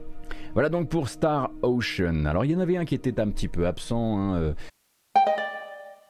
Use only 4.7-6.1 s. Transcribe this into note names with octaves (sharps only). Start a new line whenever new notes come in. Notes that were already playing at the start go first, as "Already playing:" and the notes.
G5
D#5
D5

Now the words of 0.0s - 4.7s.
Voilà donc pour Star Ocean. Alors il y en avait un qui était un petit peu absent hein, euh,